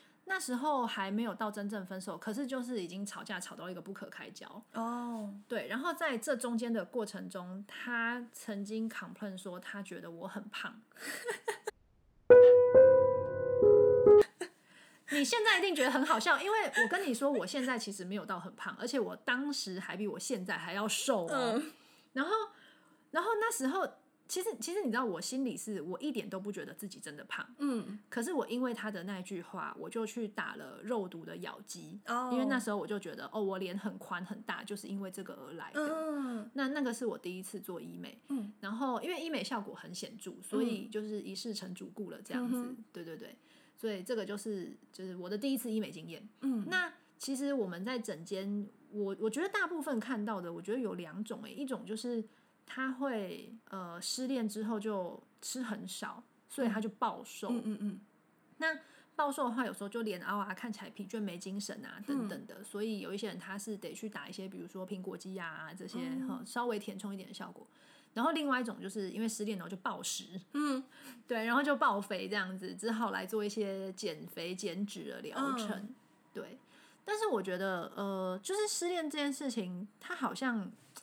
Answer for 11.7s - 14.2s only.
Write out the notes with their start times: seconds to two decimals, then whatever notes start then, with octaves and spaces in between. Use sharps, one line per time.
12.30 B4
12.75 C5
13.62 G#4
14.06 G#4